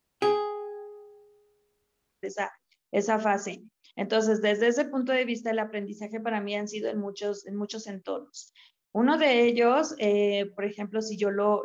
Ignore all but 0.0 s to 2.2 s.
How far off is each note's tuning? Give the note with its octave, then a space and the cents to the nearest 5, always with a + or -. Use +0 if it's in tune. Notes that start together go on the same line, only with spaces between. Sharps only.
G#4 +0 G5 +10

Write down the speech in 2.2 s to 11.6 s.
esa, esa fase. Entonces, desde ese punto de vista, el aprendizaje para mí han sido en muchos, en muchos entornos. Uno de ellos, eh, por ejemplo, si yo lo,